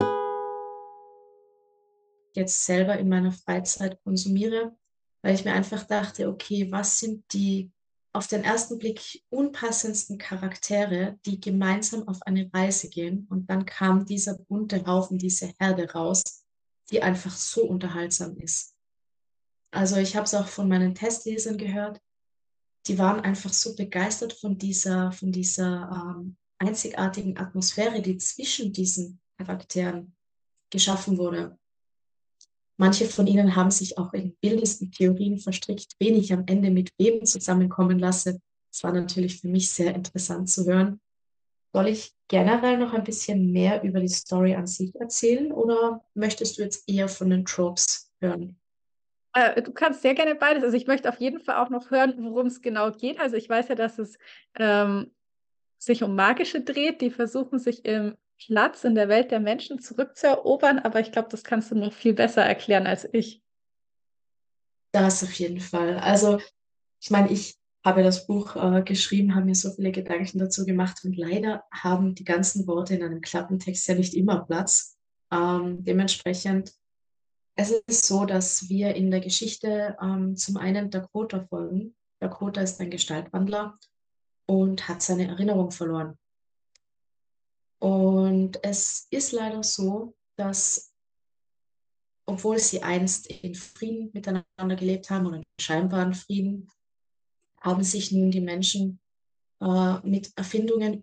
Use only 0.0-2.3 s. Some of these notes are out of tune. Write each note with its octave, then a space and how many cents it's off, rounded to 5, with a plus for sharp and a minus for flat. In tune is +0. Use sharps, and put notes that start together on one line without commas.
G#4 -15 B4 +0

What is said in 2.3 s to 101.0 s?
jetzt selber in meiner Freizeit konsumiere, weil ich mir einfach dachte, okay, was sind die auf den ersten Blick unpassendsten Charaktere, die gemeinsam auf eine Reise gehen. Und dann kam dieser bunte Haufen, diese Herde raus, die einfach so unterhaltsam ist. Also ich habe es auch von meinen Testlesern gehört. Die waren einfach so begeistert von dieser, von dieser ähm, einzigartigen Atmosphäre, die zwischen diesen Charakteren geschaffen wurde. Manche von ihnen haben sich auch in wildesten Theorien verstrickt, wen ich am Ende mit wem zusammenkommen lasse. Das war natürlich für mich sehr interessant zu hören. Soll ich generell noch ein bisschen mehr über die Story an sich erzählen oder möchtest du jetzt eher von den Tropes hören? Äh, du kannst sehr gerne beides. Also ich möchte auf jeden Fall auch noch hören, worum es genau geht. Also ich weiß ja, dass es ähm, sich um Magische dreht. Die versuchen sich im Platz in der Welt der Menschen zurückzuerobern, aber ich glaube, das kannst du noch viel besser erklären als ich. Das auf jeden Fall. Also, ich meine, ich habe das Buch äh, geschrieben, habe mir so viele Gedanken dazu gemacht und leider haben die ganzen Worte in einem Klappentext ja nicht immer Platz. Ähm, dementsprechend, es ist so, dass wir in der Geschichte ähm, zum einen Dakota folgen. Dakota ist ein Gestaltwandler und hat seine Erinnerung verloren. Und es ist leider so, dass obwohl sie einst in Frieden miteinander gelebt haben oder in scheinbaren Frieden, haben sich nun die Menschen äh, mit Erfindungen